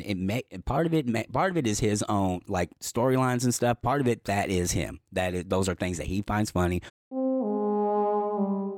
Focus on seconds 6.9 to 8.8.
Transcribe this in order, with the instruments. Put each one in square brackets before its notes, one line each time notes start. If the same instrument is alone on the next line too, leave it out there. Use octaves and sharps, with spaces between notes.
[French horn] C4
G#3
G3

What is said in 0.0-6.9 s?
it may part of it part of it is his own like storylines and stuff. Part of it that is him. That is, those are things that he finds funny.